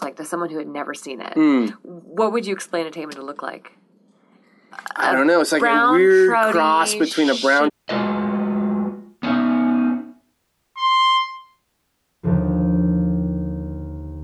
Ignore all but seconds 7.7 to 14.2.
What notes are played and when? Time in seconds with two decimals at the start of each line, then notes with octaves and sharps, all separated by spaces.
7.89 F#3 G#3 A3 F4 B4 D#5
9.23 B3 C#4 D#4 E5
10.77 C6
12.23 D#2 D3 F3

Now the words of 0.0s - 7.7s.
like to someone who had never seen it, mm. what would you explain a taimen to look like? I don't know. It's like a weird cross between a brown